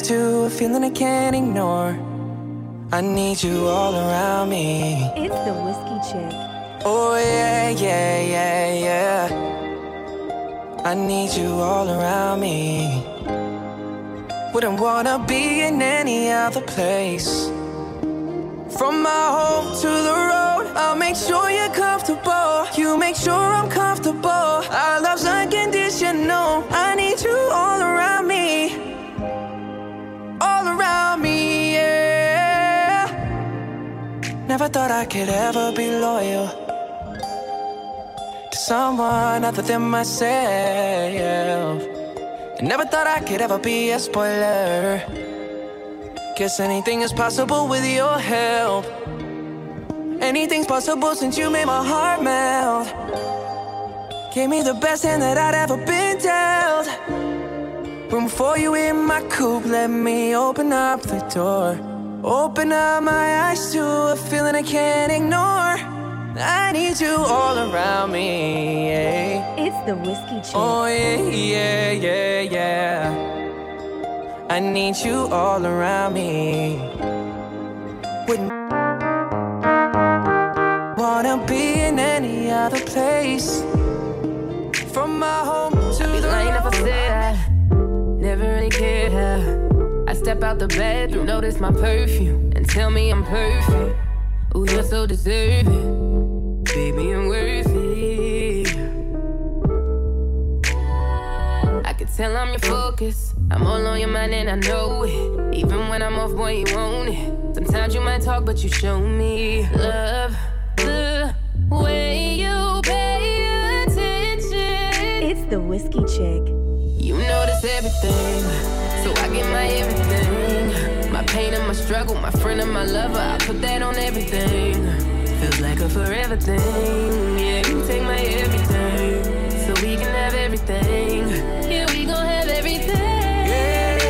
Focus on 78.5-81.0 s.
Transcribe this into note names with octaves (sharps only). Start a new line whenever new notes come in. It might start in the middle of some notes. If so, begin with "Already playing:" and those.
Already playing: A#3
C3 D4
D4 D#4
G#2
A#3 D#4
G#2 D#4
D#3 G4
D#3 G4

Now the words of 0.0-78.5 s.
to a feeling I can't ignore. I need you all around me. It's the Whiskey Chick. Oh, yeah, yeah, yeah, yeah. I need you all around me. Wouldn't wanna be in any other place. From my home to the road, I'll make sure you're comfortable. You make sure I'm comfortable. Our love's unconditional. I need you all around me. All around me, yeah. Never thought I could ever be loyal to someone other than myself. I never thought I could ever be a spoiler. Guess anything is possible with your help. Anything's possible since you made my heart melt. Gave me the best hand that I'd ever been dealt. Room for you in my coupe, let me open up the door. Open up my eyes to a feeling I can't ignore. I need you all around me. Yeah. It's the whiskey chick. Oh yeah, yeah, yeah, yeah. I need you all around me. Wouldn't